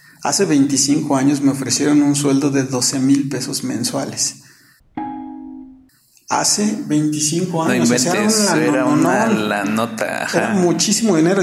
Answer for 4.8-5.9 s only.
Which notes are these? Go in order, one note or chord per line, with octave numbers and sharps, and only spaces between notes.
C4 D#4 F5 F#5 G#5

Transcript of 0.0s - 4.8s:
hace 25 años, me ofrecieron un sueldo de 12 mil pesos mensuales.